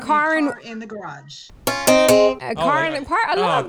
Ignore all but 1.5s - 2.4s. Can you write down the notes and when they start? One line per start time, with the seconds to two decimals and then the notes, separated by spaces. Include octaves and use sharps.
1.67 C#4 F4
1.87 C4 D#4
2.08 G#3 C4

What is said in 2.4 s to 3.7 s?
Uh, Karen, yeah. par, I Oh, love